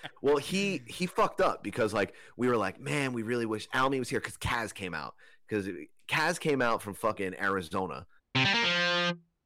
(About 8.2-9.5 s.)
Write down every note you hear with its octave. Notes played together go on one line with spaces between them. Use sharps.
C3
G3
A#3
F3